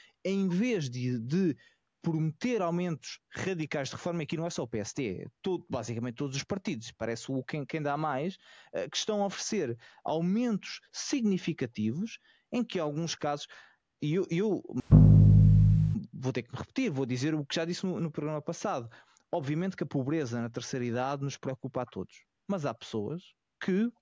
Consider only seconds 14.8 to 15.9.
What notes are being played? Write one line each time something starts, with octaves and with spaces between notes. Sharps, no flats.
G#1 D#3 G3 B3